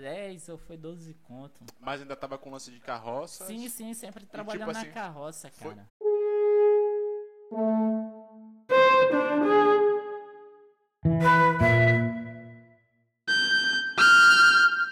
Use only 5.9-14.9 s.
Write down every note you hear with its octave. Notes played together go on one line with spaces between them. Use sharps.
G#4
A3
C5
D4
G#4
E3
B4
A#2 E5
G6
F6 G6